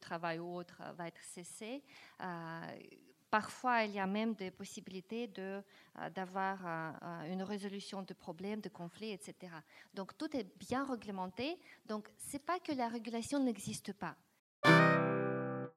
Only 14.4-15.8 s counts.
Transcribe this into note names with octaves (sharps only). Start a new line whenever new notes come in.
C3 E3 G3 D5
D#5